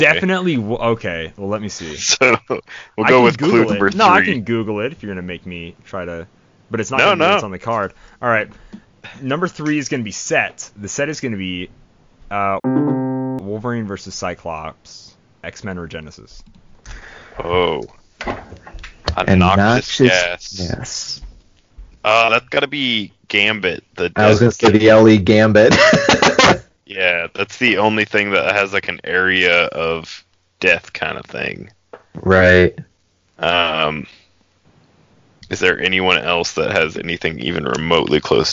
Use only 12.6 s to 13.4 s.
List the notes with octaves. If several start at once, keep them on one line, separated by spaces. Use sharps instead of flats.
C3
D3
C3